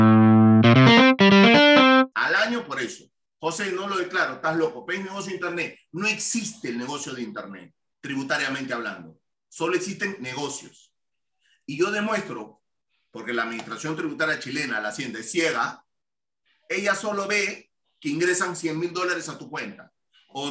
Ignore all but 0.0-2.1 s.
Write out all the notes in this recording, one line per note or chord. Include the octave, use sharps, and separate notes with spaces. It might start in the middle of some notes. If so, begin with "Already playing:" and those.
Already playing: A2
A#2
C3
A#3
C4
G3
G3
A#3
D4
C4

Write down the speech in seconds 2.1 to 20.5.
al año por eso. José, no lo declaro, estás loco. ¿Ves negocio de Internet? No existe el negocio de Internet, tributariamente hablando. Solo existen negocios. Y yo demuestro, porque la administración tributaria chilena, la Hacienda, es ciega, ella solo ve que ingresan 100 mil dólares a tu cuenta o